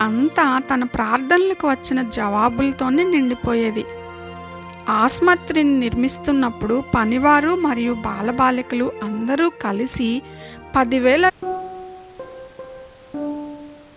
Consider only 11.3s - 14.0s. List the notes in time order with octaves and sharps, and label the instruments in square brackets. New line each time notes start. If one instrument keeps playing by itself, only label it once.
[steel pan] F#4
C5
C5
D4